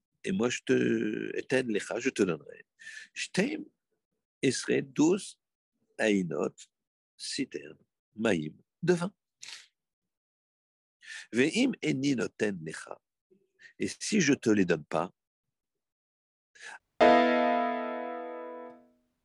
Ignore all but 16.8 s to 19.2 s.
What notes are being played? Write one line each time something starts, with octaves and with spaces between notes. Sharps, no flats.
B3 E4 A4 D#5 F5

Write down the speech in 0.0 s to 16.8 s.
et moi je te, éteins lecha, je te donnerai. t'aime, Esré, douze Ainot, citernes, Maïm, de vin. Ve'im eni noten lecha. Et si je te les donne pas,